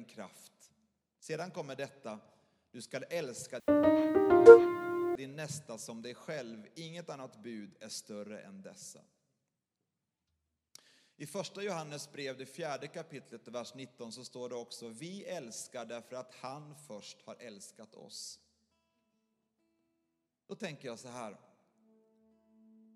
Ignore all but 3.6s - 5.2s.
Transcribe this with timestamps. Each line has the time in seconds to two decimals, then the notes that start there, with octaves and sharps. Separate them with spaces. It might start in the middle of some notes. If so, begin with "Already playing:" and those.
3.68 D4
3.83 D#4
4.15 G4
4.30 F4
4.46 F4 A#4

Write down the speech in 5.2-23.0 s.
din nästa som dig själv. Inget annat bud är större än dessa. I första Johannes brev, det fjärde kapitlet, vers 19, så står det också, vi älskar därför att han först har älskat oss. Då tänker jag så här,